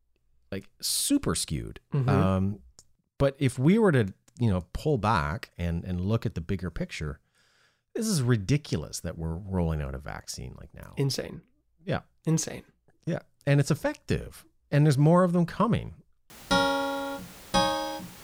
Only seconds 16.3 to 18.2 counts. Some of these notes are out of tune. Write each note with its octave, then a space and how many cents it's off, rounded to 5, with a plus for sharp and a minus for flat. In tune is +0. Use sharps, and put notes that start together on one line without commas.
C#4 +0 A#4 +10
D#4 +0 C#5 -20 G#5 +0